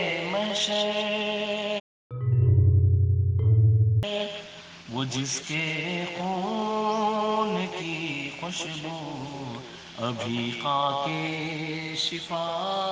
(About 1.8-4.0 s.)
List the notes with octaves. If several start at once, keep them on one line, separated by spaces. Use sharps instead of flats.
B2
G#2
F#2
G#2
A2